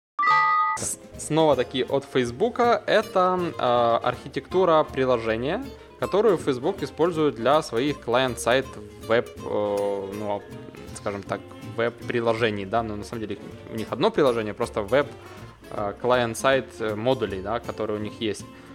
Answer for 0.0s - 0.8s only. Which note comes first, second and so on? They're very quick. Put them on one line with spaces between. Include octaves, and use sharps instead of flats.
D6 B6 D#6 A5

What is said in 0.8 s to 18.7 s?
с- Снова таки от Facebook. Это а, архитектура приложения, которую Facebook использует для своих клиент-сайт веб, э, ну, скажем так, веб-приложений, да, но на самом деле у них одно приложение, просто веб э, клиент-сайт э, модулей, да, которые у них есть.